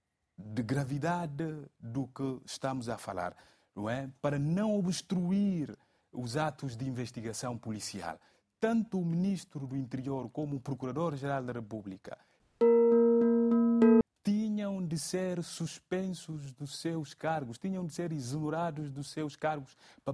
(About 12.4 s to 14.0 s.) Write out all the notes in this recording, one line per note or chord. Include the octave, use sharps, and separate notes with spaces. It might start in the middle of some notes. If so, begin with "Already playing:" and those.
A#3 A#4
A#3
A#3
A#3
A#3 A4